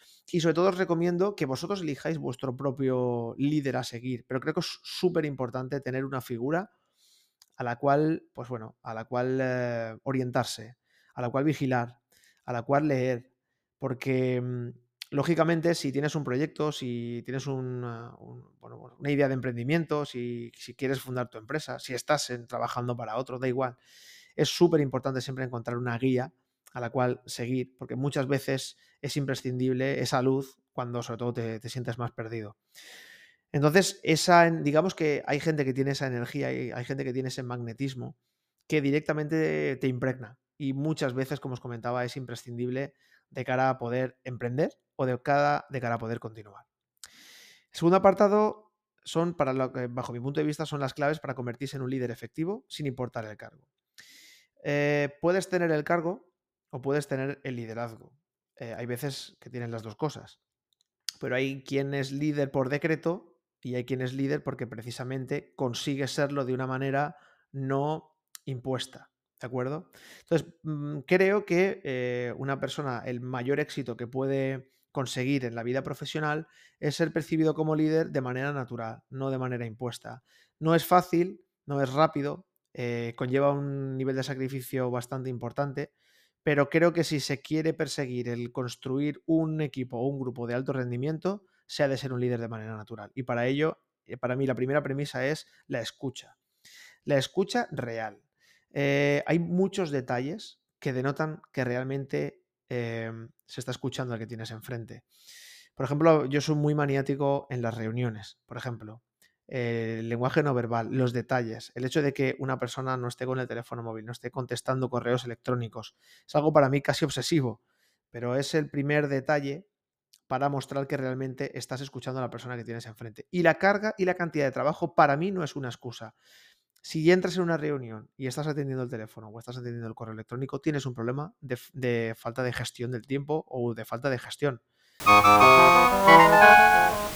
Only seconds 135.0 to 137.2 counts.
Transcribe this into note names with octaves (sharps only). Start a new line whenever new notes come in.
G#2 C#6 D#6
G#2 D6 E6
C3 C#6 D#6
F3
B3
G3
E3 B5 C#6
A#5 C6
G#3
A5
A3 F#5 G#5
A3
F3
G#3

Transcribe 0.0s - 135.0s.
Y sobre todo os recomiendo que vosotros elijáis vuestro propio líder a seguir. Pero creo que es súper importante tener una figura a la cual, pues bueno, a la cual eh, orientarse, a la cual vigilar, a la cual leer. Porque, mm, lógicamente, si tienes un proyecto, si tienes una, una idea de emprendimiento, si, quieres fundar tu empresa, si estás trabajando para otro, da igual. Es súper importante siempre encontrar una guía a la cual seguir, porque muchas veces es imprescindible esa luz cuando sobre todo te, sientes más perdido. Entonces, esa, digamos que hay gente que tiene esa energía y hay gente que tiene ese magnetismo que directamente te impregna. Y muchas veces, como os comentaba, es imprescindible de cara a poder emprender o de cara, de cara a poder continuar. El segundo apartado son, para lo que, bajo mi punto de vista, son las claves para convertirse en un líder efectivo sin importar el cargo. Eh, puedes tener el cargo, o puedes tener el liderazgo. Eh, hay veces que tienes las dos cosas, pero hay quien es líder por decreto y hay quien es líder porque precisamente consigue serlo de una manera no impuesta. ¿De acuerdo? Entonces, mm, creo que eh, una persona, el mayor éxito que puede conseguir en la vida profesional es ser percibido como líder de manera natural, no de manera impuesta. No es fácil, no es rápido, eh, conlleva un nivel de sacrificio bastante importante, pero creo que si se quiere perseguir el construir un equipo o un grupo de alto rendimiento, se ha de ser un líder de manera natural. Y para ello, eh, para mí la primera premisa es la escucha. La escucha real. Eh, hay muchos detalles que denotan que realmente em, se está escuchando al que tienes enfrente. Por ejemplo, yo soy muy maniático en las reuniones, por ejemplo el lenguaje no verbal, los detalles, el hecho de que una persona no esté con el teléfono móvil, no esté contestando correos electrónicos, es algo para mí casi obsesivo, pero es el primer detalle para mostrar que realmente estás escuchando a la persona que tienes enfrente. Y la carga y la cantidad de trabajo para mí no es una excusa. Si entras en una reunión y estás atendiendo el teléfono o estás atendiendo el correo electrónico, tienes un problema de falta de gestión del tiempo o de falta de gestión.